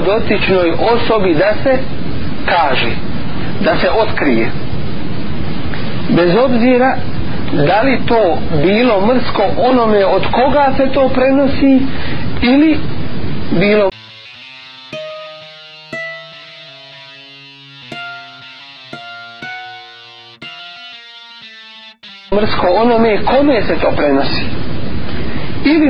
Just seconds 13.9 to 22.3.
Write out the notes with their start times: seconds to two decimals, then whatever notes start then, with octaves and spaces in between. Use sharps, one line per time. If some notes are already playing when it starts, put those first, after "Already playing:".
13.92 A2
14.10 A2
14.25 B2
14.36 B2
14.42 C3
14.93 D#3 D#5
15.10 E3
15.26 D#3
15.42 D#3
15.93 E5
16.33 D3
16.42 D#3
16.68 C#3
16.92 C#3
17.83 B2
17.92 C3 F5
18.43 C3
18.60 C#3
18.76 C3
18.92 A#2 F5
19.42 A#2 F#5
20.42 E3 F5
20.59 F3
20.76 B3
20.92 A#3
21.42 A3
22.04 G#3
22.09 G3